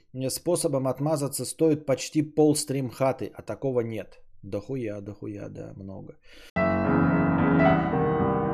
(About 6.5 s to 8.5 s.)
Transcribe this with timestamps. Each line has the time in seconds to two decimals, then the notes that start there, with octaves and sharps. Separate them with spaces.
6.56 F#1 E5
6.84 E2 C#3
7.11 F#1
7.38 E2 C#3
7.59 E5
7.65 C2 F#5
7.92 C3 D#3
8.20 C2